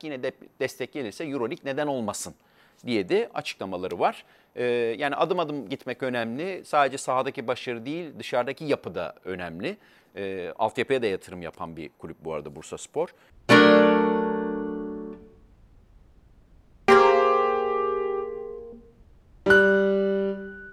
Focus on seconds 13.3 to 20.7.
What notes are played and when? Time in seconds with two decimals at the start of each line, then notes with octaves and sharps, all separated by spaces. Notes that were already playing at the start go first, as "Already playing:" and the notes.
13.49 F#3 A3 D4 A#4
16.88 A#3 G4 G#4 C5 G5
19.46 G3 F#6